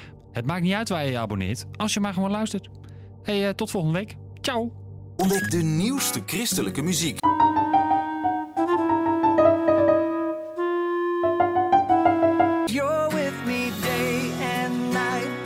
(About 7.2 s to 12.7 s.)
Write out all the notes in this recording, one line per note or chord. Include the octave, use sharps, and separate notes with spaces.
D#4 B5
A#5
A5
G5
G5
F#5
E4 G5
F4
A5
E4
A#5
A#5
A5
D#5
E5
D#5
D5
D#5
F4
E5
F5
F#5
G5
E4 F#5
F5
E5
F5